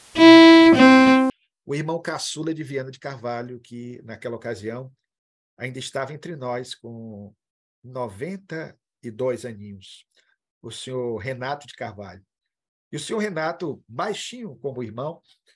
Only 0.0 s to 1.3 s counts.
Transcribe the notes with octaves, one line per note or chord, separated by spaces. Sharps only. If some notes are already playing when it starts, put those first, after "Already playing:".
E4
C4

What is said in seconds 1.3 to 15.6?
o irmão caçula de Viana de Carvalho, que naquela ocasião ainda estava entre nós com 92 aninhos, o senhor Renato de Carvalho. E o senhor Renato, baixinho como irmão,